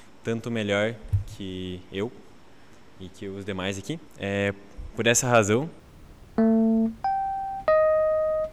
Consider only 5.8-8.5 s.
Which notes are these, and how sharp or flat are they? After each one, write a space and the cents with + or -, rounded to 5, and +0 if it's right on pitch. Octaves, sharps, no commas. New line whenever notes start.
A3 +30
G5 -10
D#5 +5